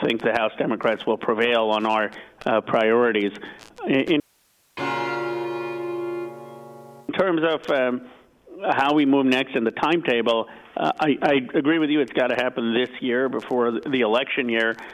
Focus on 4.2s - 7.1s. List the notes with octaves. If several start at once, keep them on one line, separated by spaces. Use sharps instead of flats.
A#2 C#3 F4 F#4 C6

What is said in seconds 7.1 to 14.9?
in terms of um, how we move next in the timetable, uh, I, I agree with you. It's got to happen this year before the election year.